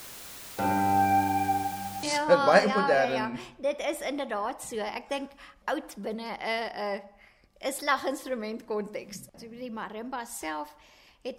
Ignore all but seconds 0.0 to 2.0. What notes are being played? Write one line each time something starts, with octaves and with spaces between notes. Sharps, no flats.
G2 G5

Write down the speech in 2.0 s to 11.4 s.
ja, baie ja, modern. Ja, ja. Dit is inderdaad so. Ek dink oud binne 'n 'n 'n slaginstrument konteks. So die marimba self het